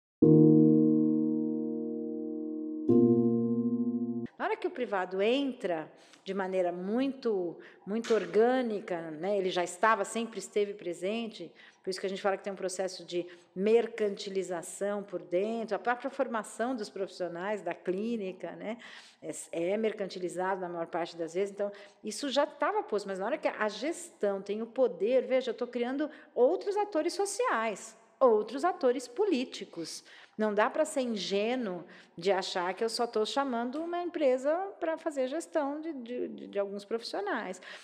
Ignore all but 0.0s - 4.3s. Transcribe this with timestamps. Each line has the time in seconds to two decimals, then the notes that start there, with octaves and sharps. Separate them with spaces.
0.22 D#3 A#3 F4
2.88 B2 A#3 F4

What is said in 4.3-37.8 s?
Na hora que o privado entra de maneira muito, muito orgânica, né? ele já estava, sempre esteve presente, por isso que a gente fala que tem um processo de mercantilização por dentro, a própria formação dos profissionais da clínica né, é, é mercantilizado na maior parte das vezes. Então, isso já estava posto, mas na hora que a gestão tem o poder, veja, eu estou criando outros atores sociais, outros atores políticos. Não dá para ser ingênuo de achar que eu só estou chamando uma empresa para fazer gestão de, de, de alguns profissionais.